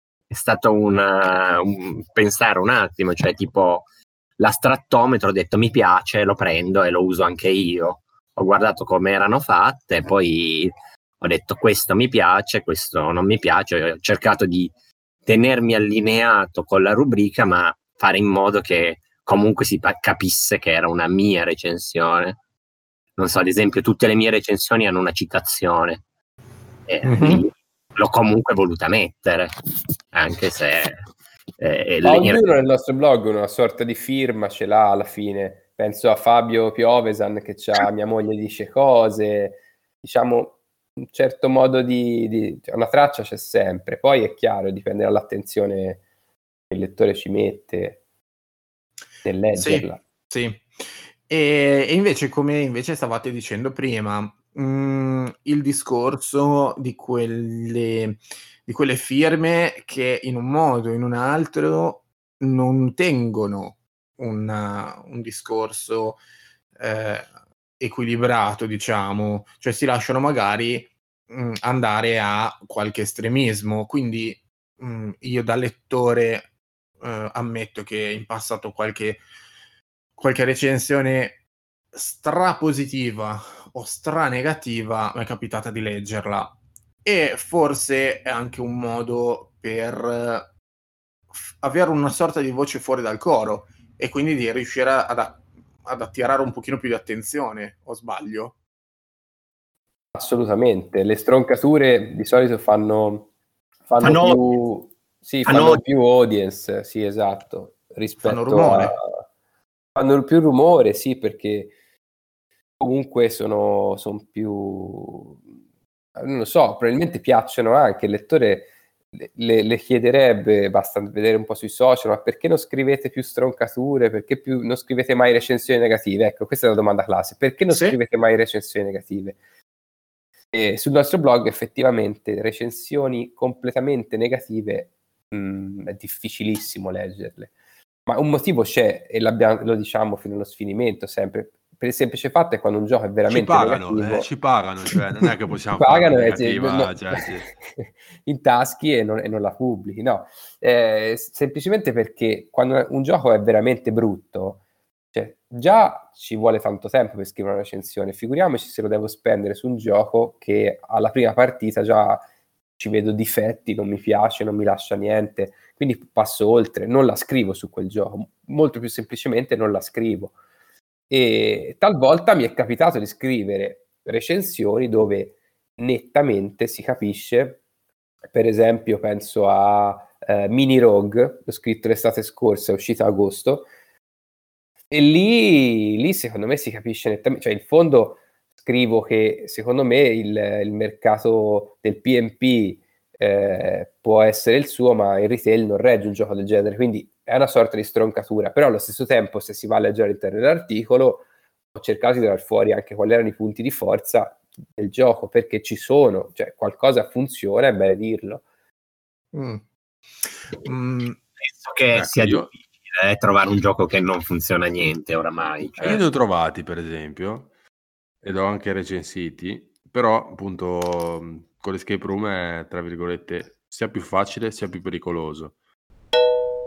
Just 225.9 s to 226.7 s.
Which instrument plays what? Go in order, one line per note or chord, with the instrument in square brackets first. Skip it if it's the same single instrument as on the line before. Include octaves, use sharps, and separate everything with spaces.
[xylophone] B4 D#5 A5